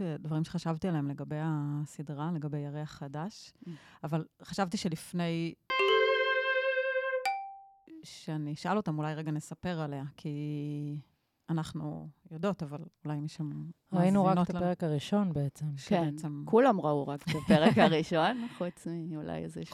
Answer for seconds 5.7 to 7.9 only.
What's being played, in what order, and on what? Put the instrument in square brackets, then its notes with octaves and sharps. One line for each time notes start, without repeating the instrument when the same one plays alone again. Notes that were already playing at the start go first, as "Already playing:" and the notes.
Already playing: [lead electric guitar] C5
[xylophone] G4
A4
G5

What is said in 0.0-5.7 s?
דברים שחשבתי עליהם לגבי הסדרה, לגבי ירח חדש, Mm. אבל חשבתי שלפני